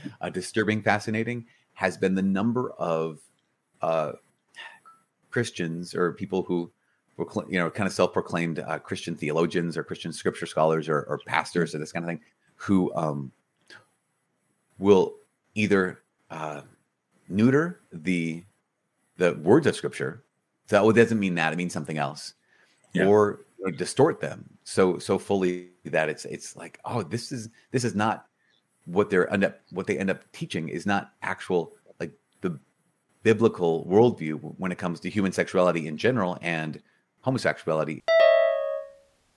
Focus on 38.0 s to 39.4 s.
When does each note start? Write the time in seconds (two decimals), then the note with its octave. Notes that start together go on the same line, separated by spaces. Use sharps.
38.08 E5
38.20 C#5 D#5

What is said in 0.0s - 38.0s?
uh, disturbing fascinating, has been the number of uh, Christians or people who you know, kind of self-proclaimed uh, Christian theologians or Christian scripture scholars or, or, pastors or this kind of thing, who um, will either uh, neuter the the words of scripture. So it doesn't mean that; it means something else, yeah. or, or distort them so so fully that it's it's like, oh, this is this is not what they're end up what they end up teaching is not actual biblical worldview when it comes to human sexuality in general and homosexuality